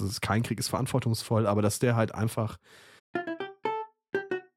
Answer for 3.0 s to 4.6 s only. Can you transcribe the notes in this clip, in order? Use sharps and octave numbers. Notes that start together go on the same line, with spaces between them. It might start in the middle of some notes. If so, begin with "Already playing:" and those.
F4
E4
G4
A4
G4
F#4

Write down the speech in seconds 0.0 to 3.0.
Es ist kein Krieg, ist verantwortungsvoll, aber dass der halt einfach